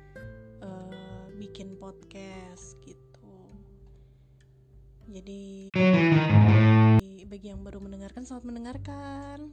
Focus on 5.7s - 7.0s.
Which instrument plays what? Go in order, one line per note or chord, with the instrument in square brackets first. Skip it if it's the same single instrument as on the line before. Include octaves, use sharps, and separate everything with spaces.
[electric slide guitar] F#3
E3
D#3
G#2
G#2
A2